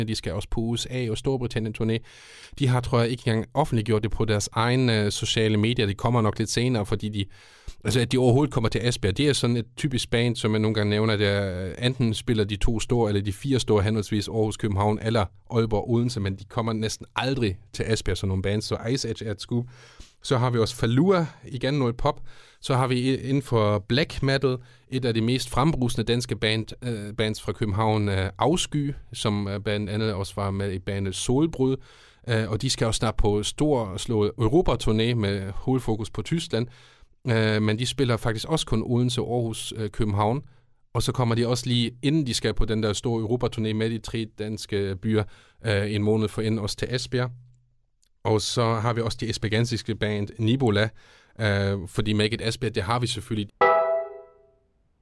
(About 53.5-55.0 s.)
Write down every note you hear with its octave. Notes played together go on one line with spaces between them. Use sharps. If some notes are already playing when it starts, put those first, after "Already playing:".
G4 G#4 B4 E5